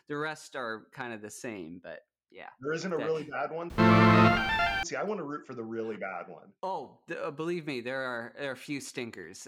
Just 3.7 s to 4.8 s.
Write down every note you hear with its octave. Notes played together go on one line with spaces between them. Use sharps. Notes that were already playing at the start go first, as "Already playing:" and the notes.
A2 F3 A3 C5
D5
C5
D#5
F5
G5
A5
F5
G5